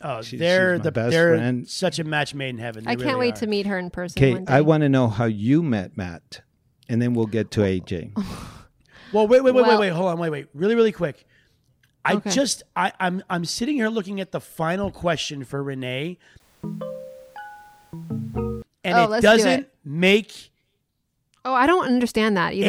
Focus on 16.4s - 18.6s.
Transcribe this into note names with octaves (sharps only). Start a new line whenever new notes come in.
E3 G#3
C5 D5
G#5 F#6
E3
A2 C#3 A3
D2 B2 A3 F#4 A#4 D#6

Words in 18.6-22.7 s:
and Oh, it let's do doesn't it. make oh, I don't understand that either.